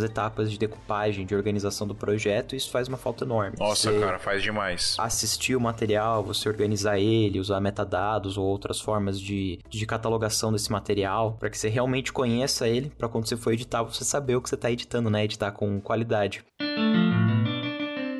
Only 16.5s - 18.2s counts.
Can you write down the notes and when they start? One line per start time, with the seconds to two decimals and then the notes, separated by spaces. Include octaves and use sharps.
16.60 D4
16.77 A3
16.94 F3
17.11 A2
17.28 B2
17.45 D4
17.63 D4
17.80 D4
17.97 C4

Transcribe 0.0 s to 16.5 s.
etapas de decupagem, de organização do projeto, e isso faz uma falta enorme. Nossa, Você cara, faz demais. Assistir o material, você organizar ele, usar metadados ou outras formas de, de catalogação desse material, para que você realmente conheça ele, para quando você for editar, você saber o que você tá editando, né? Editar com qualidade.